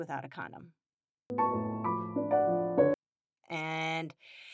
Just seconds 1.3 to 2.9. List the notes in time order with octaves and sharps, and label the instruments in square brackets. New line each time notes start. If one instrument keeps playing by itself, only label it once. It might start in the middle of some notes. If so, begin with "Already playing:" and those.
Already playing: [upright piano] A2 B3
A5 C#6
A2
F3 B5 D6
D4
D5 F#5
F3
D3 C#5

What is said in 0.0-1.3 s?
without a condom.